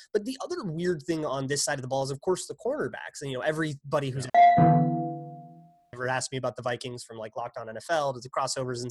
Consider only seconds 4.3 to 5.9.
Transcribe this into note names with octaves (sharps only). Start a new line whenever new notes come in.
F5 B6
D3 E3 B3